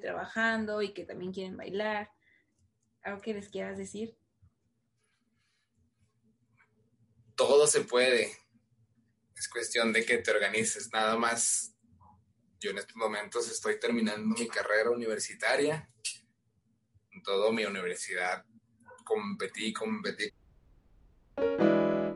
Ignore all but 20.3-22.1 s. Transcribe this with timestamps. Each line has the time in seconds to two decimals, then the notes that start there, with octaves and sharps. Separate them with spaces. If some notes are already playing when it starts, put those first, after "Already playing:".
21.38 C#4 A#4
21.58 E3 F#3 G#3 D4 E4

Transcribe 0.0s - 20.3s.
trabajando y que también quieren bailar. ¿Algo que les quieras decir? Todo se puede. es cuestión de que te organices, nada más. Yo en estos momentos estoy terminando mi carrera universitaria. En toda mi universidad competí, competí,